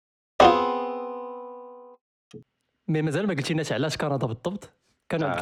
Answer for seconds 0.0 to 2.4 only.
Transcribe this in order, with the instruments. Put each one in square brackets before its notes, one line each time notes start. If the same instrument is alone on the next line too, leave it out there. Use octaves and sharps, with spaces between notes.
[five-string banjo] B3 C4 G#4 [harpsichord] F4 F#4 D5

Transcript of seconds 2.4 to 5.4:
mais مازال ما قلتي لناش علاش كندا بالضبط. كان عندك آه.